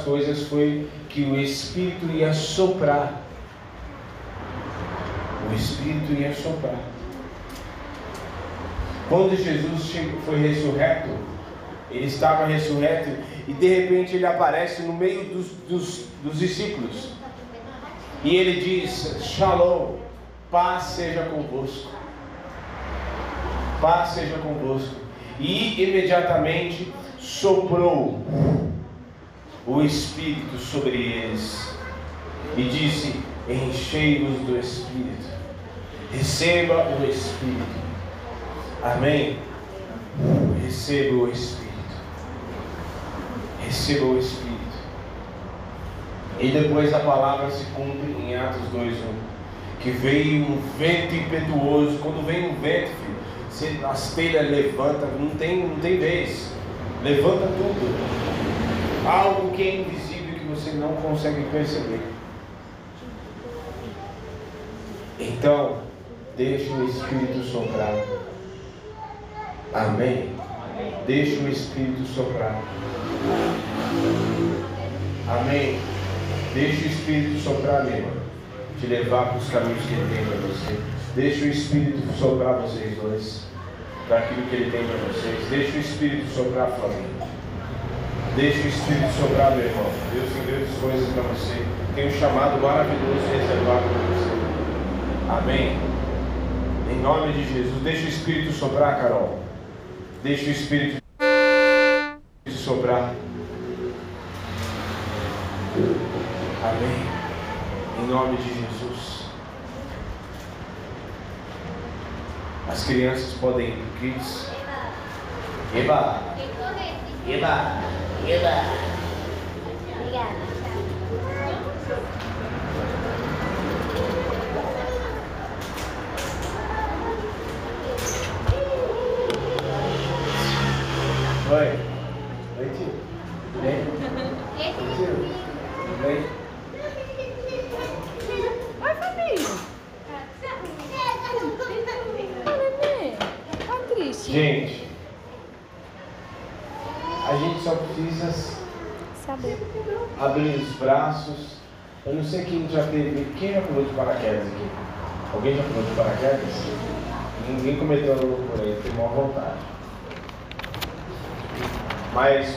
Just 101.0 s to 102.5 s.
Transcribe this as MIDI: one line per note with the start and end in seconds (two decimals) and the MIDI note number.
101.21 102.16 62
101.21 101.96 72